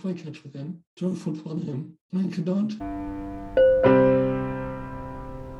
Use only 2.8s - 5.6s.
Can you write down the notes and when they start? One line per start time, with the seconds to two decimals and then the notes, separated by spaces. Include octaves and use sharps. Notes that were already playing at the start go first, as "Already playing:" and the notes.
Already playing: G2
3.57 C5
3.83 C3 G3 C4 G4 C5